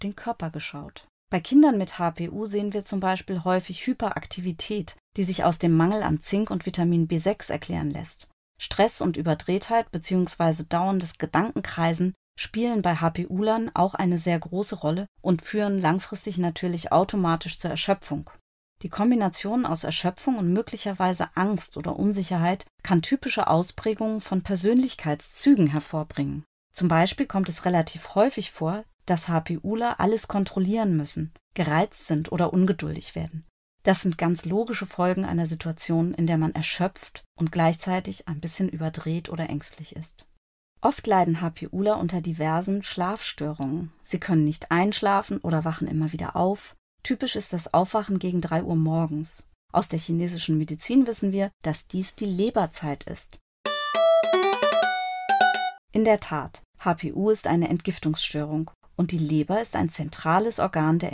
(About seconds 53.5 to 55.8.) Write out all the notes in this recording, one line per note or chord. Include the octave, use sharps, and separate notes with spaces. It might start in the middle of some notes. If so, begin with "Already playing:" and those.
D5
E5
E5
F#4
G4
B4
D5
E5
F#5
G5
F#5
F#5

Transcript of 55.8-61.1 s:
In der Tat, HPU ist eine Entgiftungsstörung und die Leber ist ein zentrales Organ der